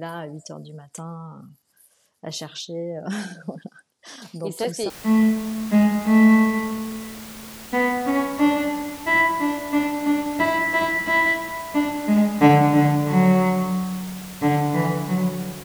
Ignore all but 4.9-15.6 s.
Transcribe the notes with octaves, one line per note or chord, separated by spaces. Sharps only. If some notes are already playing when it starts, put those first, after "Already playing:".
A3
G#3
A3
B3
C#4
D4
E4
D4
D4
D4
E4
E4
E4
D4
G#3
D3
D3
F#3
D3
E3
F#3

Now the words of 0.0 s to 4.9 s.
là à 8 h du matin à chercher. et, ça,